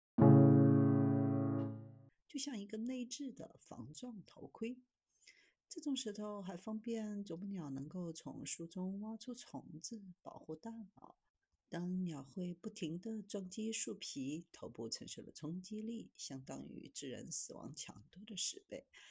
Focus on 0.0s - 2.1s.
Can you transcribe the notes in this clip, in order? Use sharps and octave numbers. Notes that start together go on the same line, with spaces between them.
A2 C#3